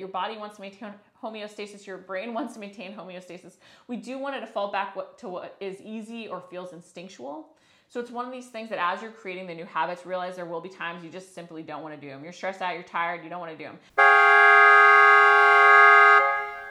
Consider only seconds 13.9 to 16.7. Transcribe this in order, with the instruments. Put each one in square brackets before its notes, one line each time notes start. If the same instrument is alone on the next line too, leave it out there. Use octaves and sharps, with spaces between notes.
[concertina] G#4 C#5 F5 G5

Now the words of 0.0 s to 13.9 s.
your body wants to maintain homeostasis, your brain wants to maintain homeostasis. We do want it to default back to what is easy or feels instinctual. So it's one of these things that as you're creating the new habits, realize there will be times you just simply don't want to do them. You're stressed out, you're tired, you don't want to do them.